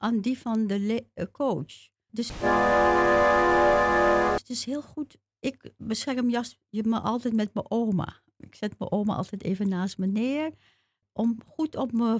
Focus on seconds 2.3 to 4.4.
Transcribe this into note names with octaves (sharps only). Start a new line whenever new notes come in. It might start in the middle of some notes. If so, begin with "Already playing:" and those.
G#3 B3 F4 G#4 D5